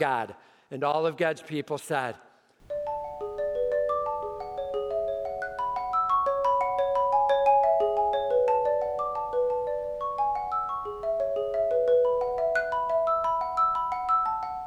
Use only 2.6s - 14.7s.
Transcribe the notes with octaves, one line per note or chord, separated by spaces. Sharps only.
D5
A5
F#5
G#4
D5
B4
D5
D6
A5
G#4
F#5
C#5
G#4
E5
C#5
F#5
F#6
B5
F#5
E6
C#6
C#5
B5
F#5
C#5
B5
G#5
C#5
G#5
E5
G#4
G#5
C#5
B4
A5
D5
F#5
D6
A5
B4
A5
D5
D5
C#6
G#5
F#5
E6
C#6
G#4
E5
C#5
G#4
E5
B4
B4
B5
F#5
E5
F#6
B5
E5
E6
B5
F#5
E6
B5
F#5
E6
A5
F#5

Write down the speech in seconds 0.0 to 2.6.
God. And all of God's people said,